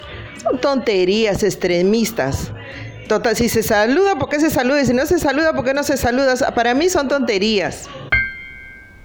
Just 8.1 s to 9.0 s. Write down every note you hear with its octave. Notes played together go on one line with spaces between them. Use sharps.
G6 C7 C#7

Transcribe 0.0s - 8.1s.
Son tonterías extremistas. Total, si se saluda, ¿por qué se saluda? Si no se saluda, ¿por qué no se saluda? Para mí son tonterías.